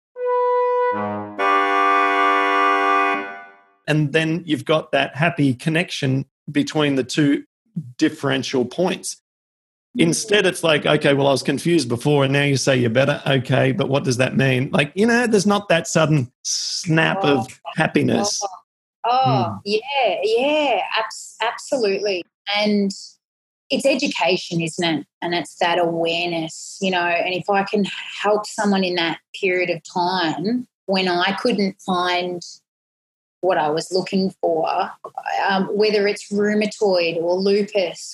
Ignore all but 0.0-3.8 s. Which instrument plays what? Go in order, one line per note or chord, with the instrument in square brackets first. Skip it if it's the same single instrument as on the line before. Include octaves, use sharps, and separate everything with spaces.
[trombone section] B4
G#2
[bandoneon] D4 G4 B4 D5 F5 C#6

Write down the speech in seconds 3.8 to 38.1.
and then you've got that happy connection between the two differential points Instead, it's like, okay, well, I was confused before, and now you say you're better. Okay, but what does that mean? Like, you know, there's not that sudden snap oh, of happiness. Oh, oh hmm. yeah, yeah, abs- absolutely. And it's education, isn't it? And it's that awareness, you know. And if I can help someone in that period of time when I couldn't find what I was looking for, um, whether it's rheumatoid or lupus